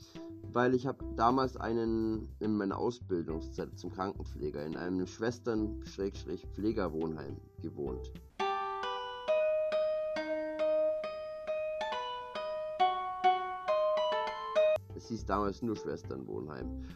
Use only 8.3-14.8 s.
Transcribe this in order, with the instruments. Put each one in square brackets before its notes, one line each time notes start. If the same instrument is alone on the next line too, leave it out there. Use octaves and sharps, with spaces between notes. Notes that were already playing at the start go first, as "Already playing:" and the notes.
[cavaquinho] G4 A5
B4
D#5
D#5
D#4
D#5
D#5
D#5
A5
B4 B5
D#5
F#4
F#4
D#5 C6
B5
A4
C6
D#5 D#6